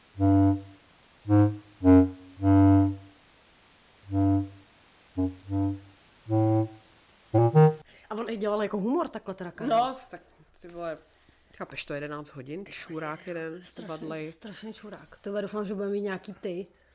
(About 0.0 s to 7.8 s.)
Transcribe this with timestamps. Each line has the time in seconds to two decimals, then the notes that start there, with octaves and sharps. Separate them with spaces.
0.17 G2
1.27 G#2
1.83 F#2
2.39 G2
4.05 G2
5.17 F#2
5.45 G2
6.28 A2
7.34 A2
7.38 A#2
7.55 D#3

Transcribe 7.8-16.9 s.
A on i dělal jako humor takhle teda. Karel. No, tak ty vole, chápeš, to je 11 hodin, ty šurák jeden, tvadlej. Strašný čurák. To doufám, že budeme mít nějaký ty